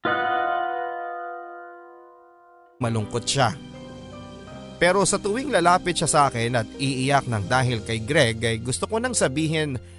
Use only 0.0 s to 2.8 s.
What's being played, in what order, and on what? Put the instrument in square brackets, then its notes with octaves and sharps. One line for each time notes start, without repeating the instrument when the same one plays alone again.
[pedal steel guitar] F4 B4 D#5 F#5 F#6